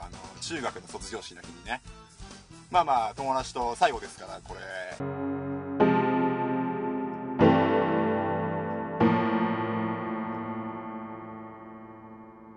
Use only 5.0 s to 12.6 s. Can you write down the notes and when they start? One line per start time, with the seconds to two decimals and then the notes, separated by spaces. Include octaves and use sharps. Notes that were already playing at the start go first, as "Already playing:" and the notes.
Already playing: F#2 C#3
5.80 C3 F3 G#3
7.39 G2 E3 A3 C4
9.00 A2 F3 A#3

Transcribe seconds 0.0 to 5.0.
あの、中学の卒業式の日にね。まあまあ、友達と最後ですから、これ、